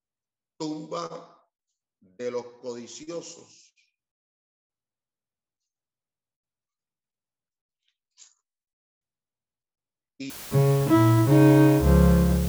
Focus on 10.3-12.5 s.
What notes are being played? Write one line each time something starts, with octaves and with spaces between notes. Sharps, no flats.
C#3
A#2 E4
C#3 D#4
C#2 F3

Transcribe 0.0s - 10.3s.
tumba de los codiciosos. y